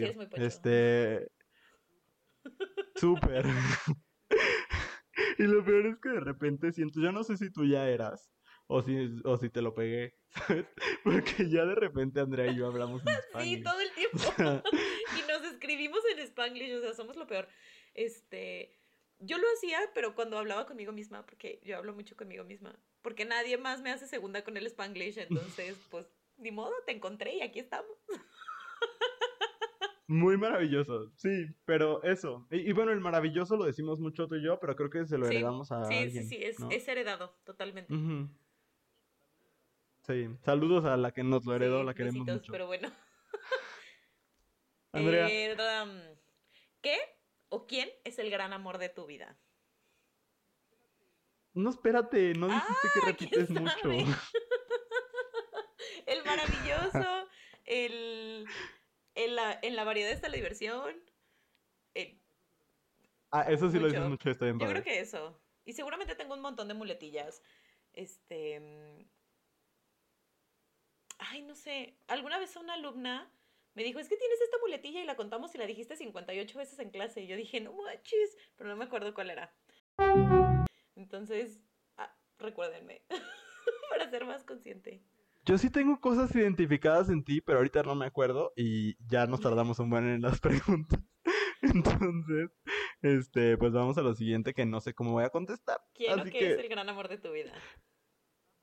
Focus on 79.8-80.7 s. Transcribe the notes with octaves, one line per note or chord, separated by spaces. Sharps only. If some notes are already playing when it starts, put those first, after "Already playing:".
C#2 G4
C3 E3 G3 C4
C#2 F#4
C3 E3